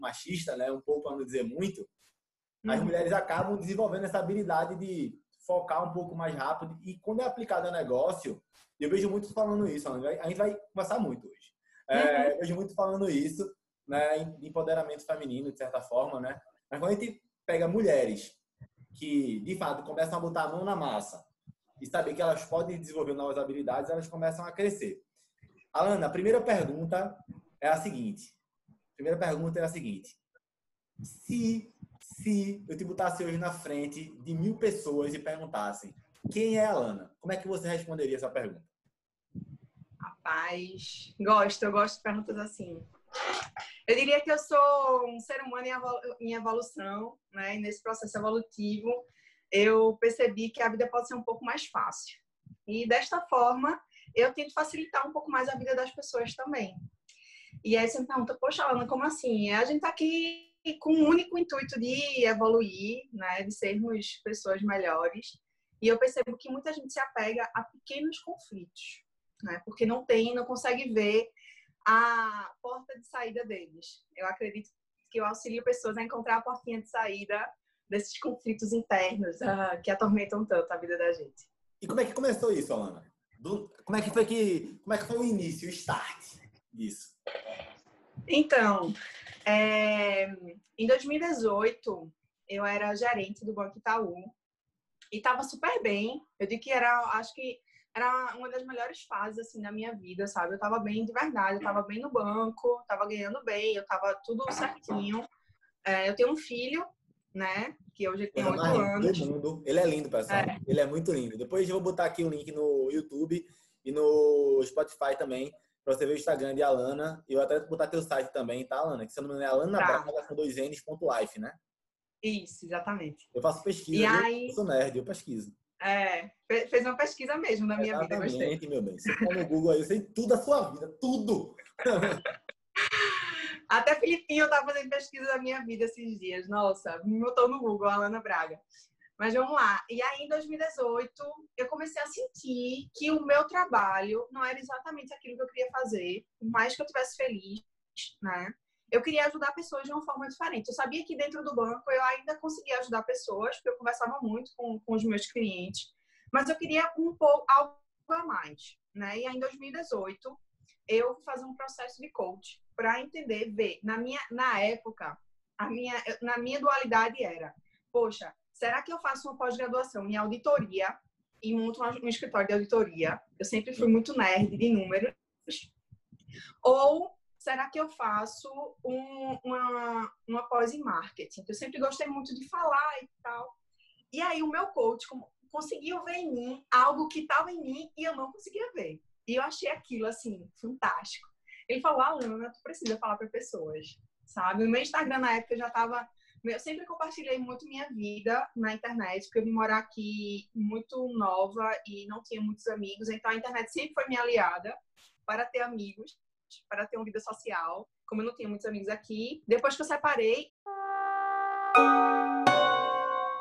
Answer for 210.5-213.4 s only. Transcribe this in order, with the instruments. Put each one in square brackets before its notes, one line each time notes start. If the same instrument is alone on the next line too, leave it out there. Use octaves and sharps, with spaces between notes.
[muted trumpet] G4
[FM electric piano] C#4 A#4 F#5 [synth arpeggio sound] D#6
[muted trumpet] C5 [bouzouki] F#5 [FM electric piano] C#6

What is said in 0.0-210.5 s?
machista, né, um pouco para não dizer muito, as uhum. mulheres acabam desenvolvendo essa habilidade de focar um pouco mais rápido. E quando é aplicado a negócio, eu vejo muitos falando isso. A gente vai conversar muito hoje. É, uhum. Eu vejo muito falando isso, né, de empoderamento feminino, de certa forma, né? Mas quando a gente pega mulheres que, de fato, começam a botar a mão na massa e saber que elas podem desenvolver novas habilidades, elas começam a crescer. Alana, a primeira pergunta é a seguinte. A primeira pergunta é a seguinte. Se se eu te botasse hoje na frente de mil pessoas e perguntassem quem é a Alana, como é que você responderia essa pergunta? Rapaz, gosto, eu gosto de perguntas assim. Eu diria que eu sou um ser humano em evolução, né? E nesse processo evolutivo, eu percebi que a vida pode ser um pouco mais fácil. E desta forma, eu tento facilitar um pouco mais a vida das pessoas também. E aí você me pergunta, poxa, Alana, como assim? A gente tá aqui com o único intuito de evoluir, né, de sermos pessoas melhores. E eu percebo que muita gente se apega a pequenos conflitos, né, porque não tem, não consegue ver a porta de saída deles. Eu acredito que eu auxilio pessoas a encontrar a portinha de saída desses conflitos internos ah, que atormentam tanto a vida da gente. E como é que começou isso, Alana? Do, como é que foi que, como é que foi o início, o start disso? Então, é, em 2018, eu era gerente do Banco Itaú e estava super bem. Eu digo que era, acho que era uma das melhores fases assim da minha vida, sabe? Eu estava bem de verdade, eu estava bem no banco, estava ganhando bem, eu estava tudo certinho. É, eu tenho um filho, né? Que hoje tem oito anos. Mundo. Ele é lindo, pessoal. É. Ele é muito lindo. Depois eu vou botar aqui o link no YouTube e no Spotify também para você ver o Instagram de Alana. E eu até vou botar teu site também, tá, Alana? Que se eu não me engano é Alana tá. Braga com dois N's ponto life, né? Isso, exatamente. Eu faço pesquisa, e aí... eu sou nerd, eu pesquiso. É, fez uma pesquisa mesmo na minha Exatamente, vida, gostei. meu bem. Você for no Google aí, eu sei tudo da sua vida, tudo! Até Filipinho tá fazendo pesquisa da minha vida esses dias. Nossa, me botou no Google, Alana Braga. Mas vamos lá. E aí, em 2018, eu comecei a sentir que o meu trabalho não era exatamente aquilo que eu queria fazer, por mais que eu estivesse feliz, né? Eu queria ajudar pessoas de uma forma diferente. Eu sabia que dentro do banco eu ainda conseguia ajudar pessoas, porque eu conversava muito com, com os meus clientes, mas eu queria um pouco algo a mais, né? E aí, em 2018, eu fui fazer um processo de coach para entender, ver, na minha na época, a minha na minha dualidade era, poxa, será que eu faço uma pós-graduação em auditoria e monto um escritório de auditoria? Eu sempre fui muito nerd de números. Ou será que eu faço um, uma, uma pós em marketing? Eu sempre gostei muito de falar e tal. E aí o meu coach conseguiu ver em mim algo que estava em mim e eu não conseguia ver. E eu achei aquilo, assim, fantástico. Ele falou, Alana, tu precisa falar para pessoas, sabe? O meu Instagram na época já estava eu sempre compartilhei muito minha vida na internet, porque eu vim morar aqui muito nova e não tinha muitos amigos, então a internet sempre foi minha aliada para ter amigos, para ter uma vida social. Como eu não tinha muitos amigos aqui, depois que eu separei,